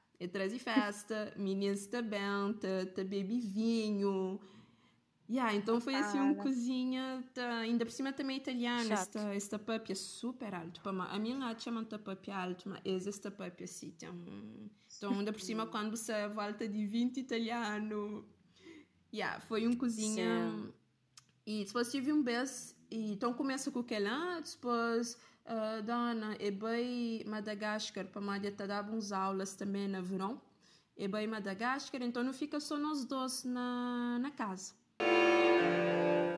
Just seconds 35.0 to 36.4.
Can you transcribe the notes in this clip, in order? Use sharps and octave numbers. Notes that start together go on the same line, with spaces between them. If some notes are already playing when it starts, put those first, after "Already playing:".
Already playing: A2 G3 B3 F4 A4
G2 D3 F3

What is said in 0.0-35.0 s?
e traz festa, meninas também, tá, tá bebe vinho, Yeah, então foi assim uma cozinha, tá, ainda por cima também italiana, esta, esta pup é super alto. A minha gata chama esta pup alto, mas esta pup assim, tem Então ainda por cima quando você volta de 20 italiano, yeah, foi uma cozinha... Sim. E depois tive um beijo, e então começa com aquele, ah, depois... Uh, dona, e bem Madagascar, para mãe dava uns aulas também na verão, e bem Madagascar, então não fica só nós dois na, na casa.